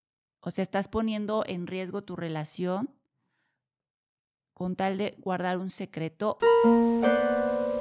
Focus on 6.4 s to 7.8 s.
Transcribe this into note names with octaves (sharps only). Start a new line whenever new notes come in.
A#4 B5
A#3
B3 B4 C5 D5 F#5